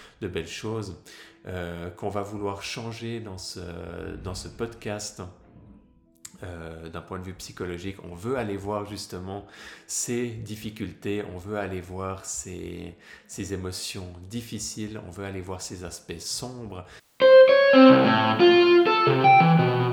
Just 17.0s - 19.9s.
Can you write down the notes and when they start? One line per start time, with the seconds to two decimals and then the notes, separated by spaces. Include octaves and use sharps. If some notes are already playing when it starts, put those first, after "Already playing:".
17.22 C5
17.49 C#5
17.73 C4
17.89 C2
18.04 A2
18.40 F4
18.87 A4
19.07 C3
19.24 G5
19.40 E3
19.59 B2